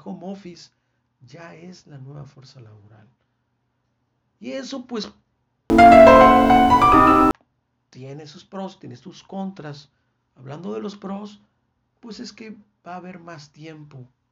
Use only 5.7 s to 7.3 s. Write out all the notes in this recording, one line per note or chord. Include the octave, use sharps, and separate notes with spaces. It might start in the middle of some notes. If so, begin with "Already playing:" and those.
Already playing: A#3 C#4 E4 A4
F5
E5
C5
F#5
F#5
B5
D6
C4 D#4 G4 D#6
E6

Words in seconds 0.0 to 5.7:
home office ya es la nueva fuerza laboral. Y eso pues